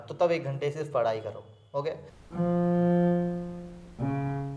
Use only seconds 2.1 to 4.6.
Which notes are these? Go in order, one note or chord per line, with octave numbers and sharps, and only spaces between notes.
F3
C#3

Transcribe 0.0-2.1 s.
तो तब एक घंटे सिर्फ़ पढ़ाई करो। ओके